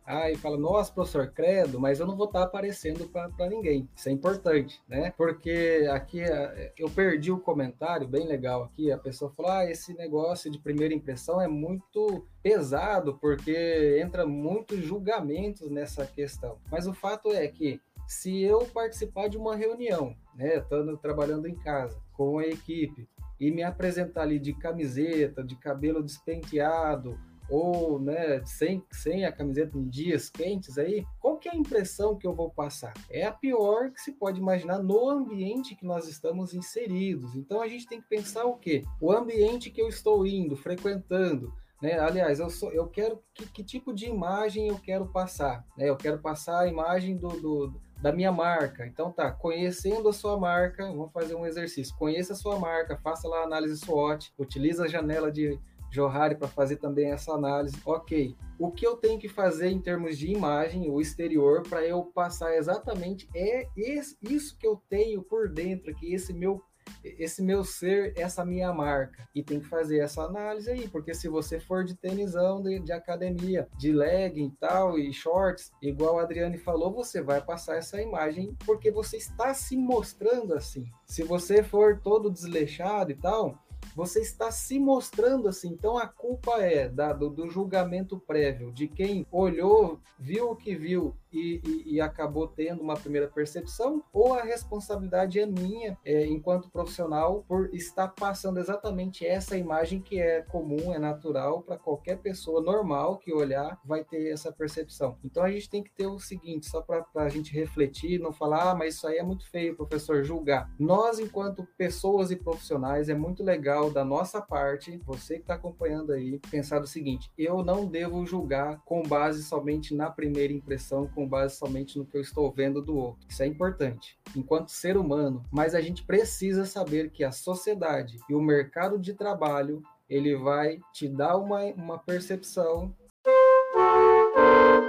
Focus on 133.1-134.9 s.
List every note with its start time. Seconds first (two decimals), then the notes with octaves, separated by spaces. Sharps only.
133.27 C5
133.75 F#4 A4
134.36 B3 D4 A4 A#4 C5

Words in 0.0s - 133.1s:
Aí fala, nossa, professor, credo, mas eu não vou estar aparecendo para ninguém. Isso é importante, né? Porque aqui é, eu perdi o comentário, bem legal aqui, a pessoa falou, ah, esse negócio de primeira impressão é muito pesado, porque entra muitos julgamentos nessa questão. Mas o fato é que se eu participar de uma reunião, né, estando trabalhando em casa com a equipe e me apresentar ali de camiseta, de cabelo despenteado ou né, sem, sem a camiseta em dias quentes aí, qual que é a impressão que eu vou passar? É a pior que se pode imaginar no ambiente que nós estamos inseridos. Então a gente tem que pensar o quê? O ambiente que eu estou indo, frequentando, né? Aliás, eu, sou, eu quero que, que, tipo de imagem eu quero passar? Né? Eu quero passar a imagem do, do, da minha marca. Então tá, conhecendo a sua marca, vamos fazer um exercício. Conheça a sua marca, faça lá a análise SWOT, utiliza a janela de Johari para fazer também essa análise. Ok, o que eu tenho que fazer em termos de imagem, o exterior, para eu passar exatamente é isso que eu tenho por dentro aqui, esse meu esse meu ser, essa minha marca. E tem que fazer essa análise aí, porque se você for de tênisão de, de academia, de legging e tal, e shorts, igual a Adriane falou, você vai passar essa imagem porque você está se mostrando assim. Se você for todo desleixado e tal, você está se mostrando assim. Então a culpa é da, do, do, julgamento prévio, de quem olhou, viu o que viu e, e, e, acabou tendo uma primeira percepção, ou a responsabilidade é minha, é, enquanto profissional, por estar passando exatamente essa imagem que é comum, é natural para qualquer pessoa normal que olhar, vai ter essa percepção. Então a gente tem que ter o seguinte, só para a gente refletir, não falar, ah, mas isso aí é muito feio, professor, julgar. Nós, enquanto pessoas e profissionais, é muito legal da nossa parte, você que está acompanhando aí, pensar o seguinte: eu não devo julgar com base somente na primeira impressão, com base somente no que eu estou vendo do outro. Isso é importante, enquanto ser humano, mas a gente precisa saber que a sociedade e o mercado de trabalho ele vai te dar uma, uma percepção